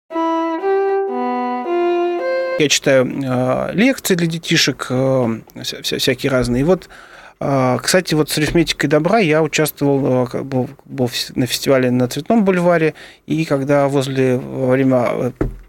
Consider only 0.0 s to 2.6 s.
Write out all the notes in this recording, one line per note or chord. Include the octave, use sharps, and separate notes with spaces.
E4
G4
B3
F4
C5